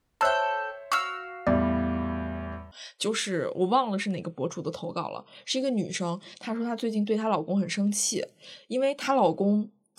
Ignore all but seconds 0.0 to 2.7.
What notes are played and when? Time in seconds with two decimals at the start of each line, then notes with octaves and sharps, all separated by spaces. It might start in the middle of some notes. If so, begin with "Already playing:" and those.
0.21 A4 C5 C#5 E5 G5 A5 E6 F#6
0.92 F#4 F5 C#6 E6 F6
1.47 E2 A2 G3 D5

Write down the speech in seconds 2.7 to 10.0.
就是我忘了是哪个博主的投稿了，是一个女生，她说她最近对她老公很生气，因为她老公。